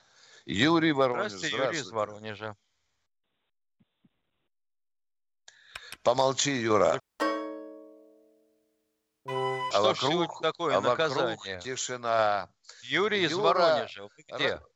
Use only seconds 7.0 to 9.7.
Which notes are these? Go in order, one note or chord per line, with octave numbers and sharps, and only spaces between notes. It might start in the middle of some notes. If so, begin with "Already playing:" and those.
A3 D#4 C#5
C3 B5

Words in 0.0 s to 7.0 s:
Юрий Воронеж. Здравствуйте, Юрий из Воронежа. Помолчи, Юра.